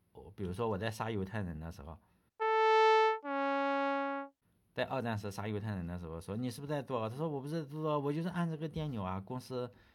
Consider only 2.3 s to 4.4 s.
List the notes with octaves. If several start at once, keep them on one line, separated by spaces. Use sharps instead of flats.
A4
C#4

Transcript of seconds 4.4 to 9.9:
在二战时杀犹太人的时候，说你是不是在做？他说我不是做，我就是按这个电钮啊，公司